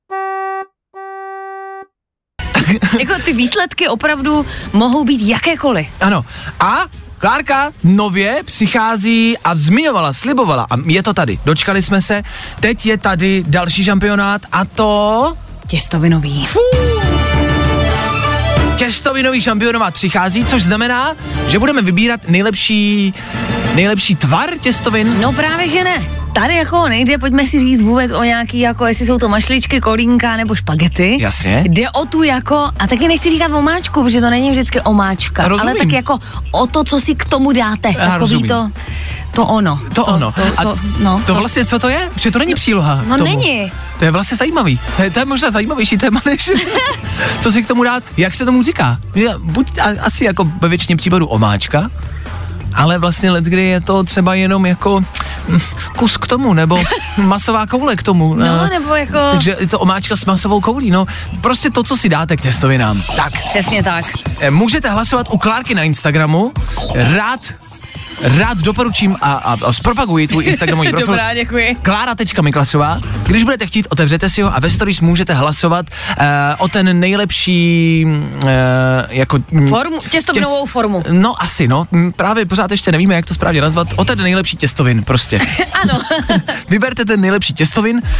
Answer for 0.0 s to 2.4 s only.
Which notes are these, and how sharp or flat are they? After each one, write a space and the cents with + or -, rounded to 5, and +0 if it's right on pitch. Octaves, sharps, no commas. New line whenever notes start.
G4 -30
G4 -25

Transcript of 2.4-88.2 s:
jako ty výsledky opravdu mohou být jakékoliv. Ano. A Klárka nově přichází a zmiňovala, slibovala a je to tady. Dočkali jsme se. Teď je tady další šampionát a to... Těstovinový. Těstovinový šampionát přichází, což znamená, že budeme vybírat nejlepší, nejlepší tvar těstovin. No právě, že ne. Tady jako nejde, pojďme si říct vůbec o nějaký, jako jestli jsou to mašličky, kolínka nebo špagety. Jasně. Jde o tu jako, a taky nechci říkat omáčku, protože to není vždycky omáčka, Rozumím. ale tak jako o to, co si k tomu dáte. Já Takový rozumím. to, to ono. To, ono. To, a to, no, to vlastně, co to je? Protože to není příloha. No tomu. není. To je vlastně zajímavý. To je, to je možná zajímavější téma, než co si k tomu dát, jak se tomu říká. Buď a, asi jako ve většině případů omáčka, ale vlastně let, kdy je to třeba jenom jako hm, kus k tomu, nebo masová koule k tomu. No, Eh, nebo jako... Takže je to omáčka s masovou koulí, no. Prostě to, co si dáte k testovinám. Tak, Přesně tak. eh, můžete hlasovat u Klárky na Instagramu. Rád Rád doporučím a, a, a zpropaguji tvůj Instagramový profil. Dobrá, děkuji. Klára.miklasová. Když budete chtít, otevřete si ho a ve stories můžete hlasovat uh, o ten nejlepší uh, jako... mm, Formu, těstovinovou formu. No asi, no. Mm, Právě pořád ještě nevíme, jak to správně nazvat. O ten nejlepší těstovin prostě. Ano. Vyberte ten nejlepší těstovin,